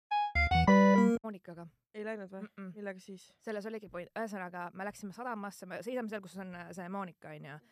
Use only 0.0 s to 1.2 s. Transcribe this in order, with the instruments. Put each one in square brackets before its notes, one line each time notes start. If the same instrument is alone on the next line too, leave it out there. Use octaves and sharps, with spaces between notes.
[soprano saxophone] G#5
[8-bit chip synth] D2 [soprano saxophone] F5
[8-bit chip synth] E2 E3 [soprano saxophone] F#5
[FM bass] G3 [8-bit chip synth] B4 D5 [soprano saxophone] B5
[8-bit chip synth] A#3 A#4